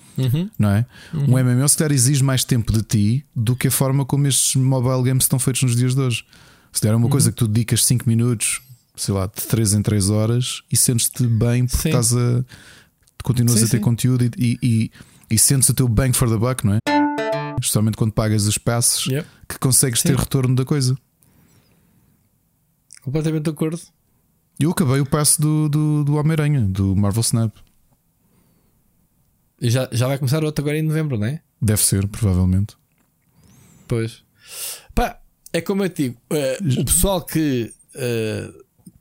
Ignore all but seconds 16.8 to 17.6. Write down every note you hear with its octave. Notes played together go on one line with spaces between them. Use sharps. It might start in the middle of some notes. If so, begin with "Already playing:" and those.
G2 D4
A3
D3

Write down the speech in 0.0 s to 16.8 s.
Uhum. Não é? Uhum. Um MMO se calhar exige mais tempo de ti do que a forma como estes mobile games estão feitos nos dias de hoje. Se der uma uhum. coisa que tu dedicas 5 minutos, sei lá, de 3 em 3 horas e sentes-te bem porque Sim. estás a continuas sim, a ter sim. conteúdo e, e, e, sentes o teu bang for the buck, não é?